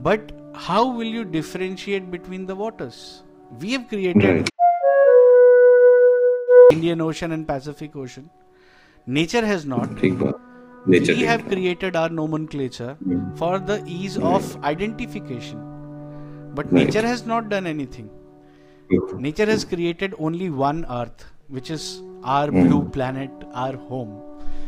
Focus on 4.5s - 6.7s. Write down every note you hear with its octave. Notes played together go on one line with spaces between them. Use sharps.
F5
C#5
B4
B4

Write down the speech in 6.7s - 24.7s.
indian ocean and pacific ocean. Nature has not. Nature we have created our nomenclature mm. for the ease of identification. but Right. nature has not done anything nature has created only one earth which is our blue planet our home